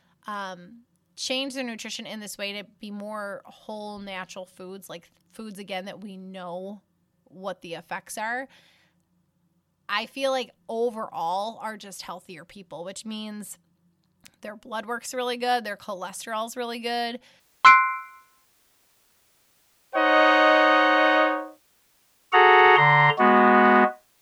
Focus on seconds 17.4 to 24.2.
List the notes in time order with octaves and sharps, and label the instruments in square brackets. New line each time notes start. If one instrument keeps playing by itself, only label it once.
[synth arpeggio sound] C6 E6 F#6 C7 D7
[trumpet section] D#4 C5 C#5 D#5 F#5
[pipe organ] F#4 G#4 A4 F#5 A#5
D3 A#5 C6
G#3 B3 F#4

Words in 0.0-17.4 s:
um, changed their nutrition in this way to be more whole natural foods, like foods, again, that we know what the effects are, I feel like overall are just healthier people, which means their blood work's really good, their cholesterol's really good,